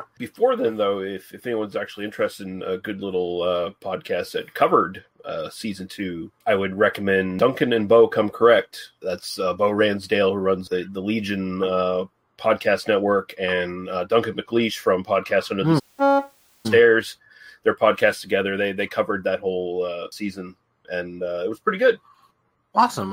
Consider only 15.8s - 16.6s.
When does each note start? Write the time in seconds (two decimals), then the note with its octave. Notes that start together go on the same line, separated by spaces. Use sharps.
16.00 C#4